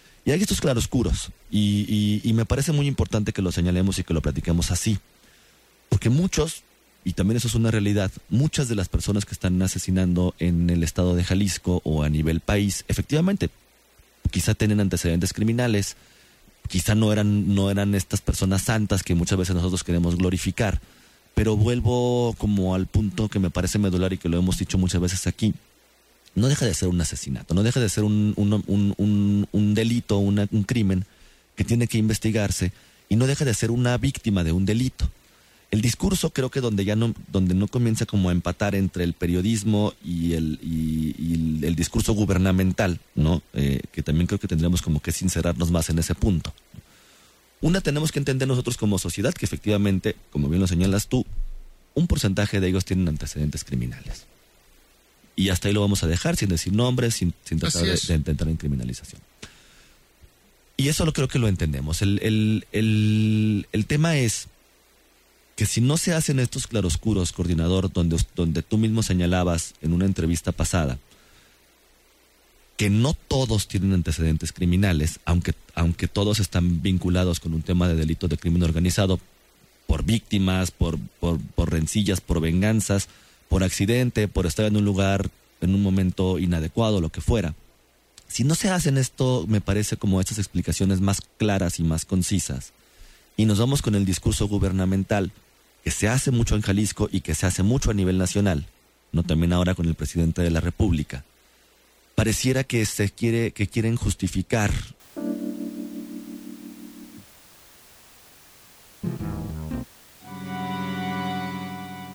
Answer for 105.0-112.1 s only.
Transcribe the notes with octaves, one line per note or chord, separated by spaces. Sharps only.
G3 A#3 C#4 D4 E4
C3 E3 F3 G#3
D1 D#2 G#2 E3
D#2
B1 F2 A#3 C4
G2 C#3 F#3 F#5 B5 D6